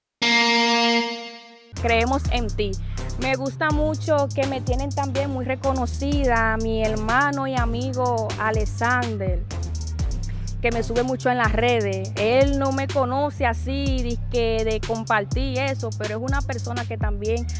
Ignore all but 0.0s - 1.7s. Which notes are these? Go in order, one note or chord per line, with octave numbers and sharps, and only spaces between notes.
A#3